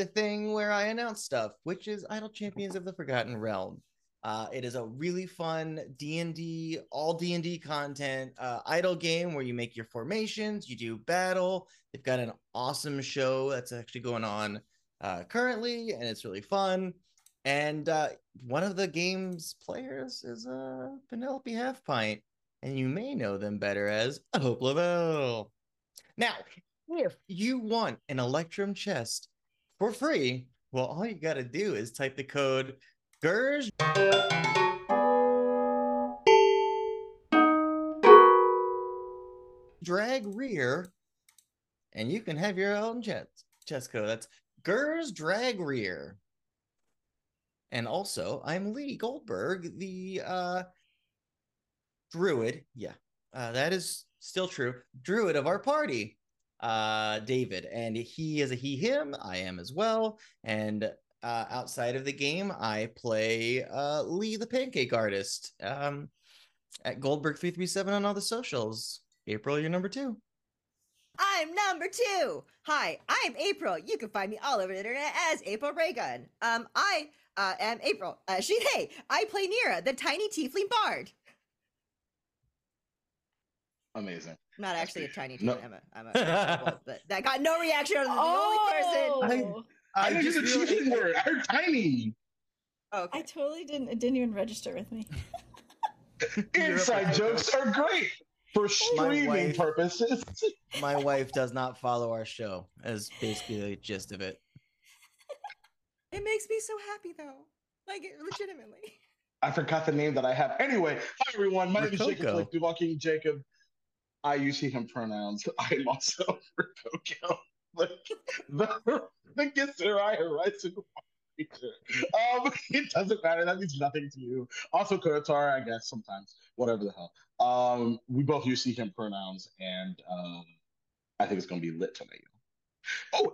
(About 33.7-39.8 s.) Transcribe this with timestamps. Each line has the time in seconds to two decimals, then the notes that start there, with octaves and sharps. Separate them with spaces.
33.80 D#3
33.95 G3
34.12 F5
34.30 E3
34.44 A4
34.55 F#3
34.89 B3 G#4 D5 B5
36.27 G4 A4 A5
37.32 D#4 F#5
38.03 F#4 G#4 A#4 B4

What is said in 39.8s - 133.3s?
Drag Rear, and you can have your own chest chest code. That's GERS Drag Rear. And also, I'm Lee Goldberg, the uh, druid. Yeah, uh, that is still true. Druid of our party, uh, David, and he is a he him. I am as well. And uh, outside of the game, I play uh, Lee, the pancake artist, um, at Goldberg three three seven on all the socials. April, you're number two. I'm number two. Hi, I'm April. You can find me all over the internet as April Raygun. Um, I uh, am April. Uh, she, hey, I play Nira, the tiny tiefling bard. Amazing. Not actually a tiny No. tiefling. I'm a, I'm a kobold, but that got no reaction out of the only person. I, I think just it's a realized- cheating word. I'm tiny. Oh, okay. I totally didn't, it didn't even register with me. Inside jokes are great for streaming wife- purposes. My wife does not follow our show, as basically the gist of it. It makes me so happy though. Like legitimately. I forgot the name that I have. Anyway, hi everyone. My name is Jacob Rococo. Blake, Jacob. I use he him pronouns. I am also Rococo. The, the, the Githzerai Horizon. Um, it doesn't matter. That means nothing to you. Also, Kotar, I guess, sometimes. Whatever the hell. Um, we both use he him pronouns, and um, I think it's going to be lit tonight. Oh,